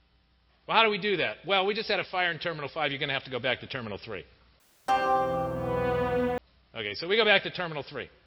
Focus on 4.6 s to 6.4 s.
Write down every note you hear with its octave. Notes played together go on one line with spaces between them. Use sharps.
B1 E2 E3 C4 G4
B3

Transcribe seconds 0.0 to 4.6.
Well, how do we do that? Well, we just had a fire in Terminal 5. You're going to have to go back to Terminal 3.